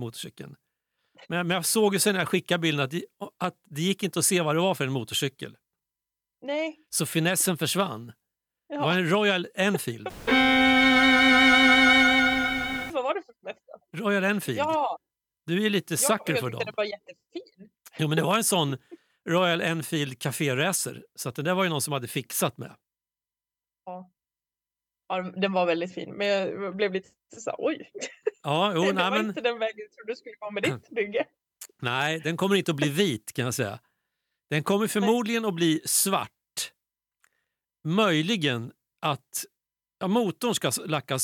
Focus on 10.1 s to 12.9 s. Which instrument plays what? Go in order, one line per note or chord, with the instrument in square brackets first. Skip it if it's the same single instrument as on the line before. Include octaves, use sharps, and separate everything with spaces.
[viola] C4 F#5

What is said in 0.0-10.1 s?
motorcykeln. Men, men jag såg ju sen när jag skickade bilden att det, att det gick inte att se vad det var för en motorcykel. Nej, Så finessen försvann. Det var ja. en Royal Enfield.